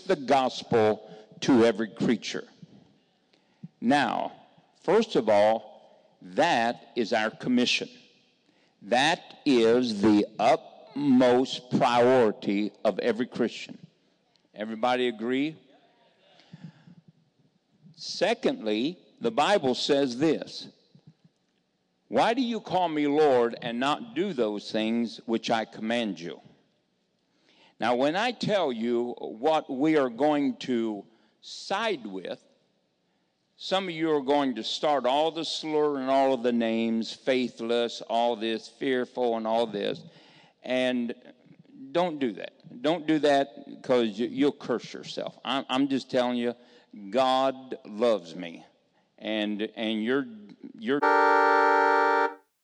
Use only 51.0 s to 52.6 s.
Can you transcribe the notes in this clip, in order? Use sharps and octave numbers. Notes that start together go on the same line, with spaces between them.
D4 G4 A4 A#4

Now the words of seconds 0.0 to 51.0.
the gospel to every creature. Now, First of all, that is our commission. That is the utmost priority of every Christian. Everybody agree? Secondly, the Bible says this Why do you call me Lord and not do those things which I command you? Now, when I tell you what we are going to side with, some of you are going to start all the slur and all of the names, faithless, all this, fearful, and all this. And don't do that. Don't do that because you'll curse yourself. I'm just telling you, God loves me. And, and your, your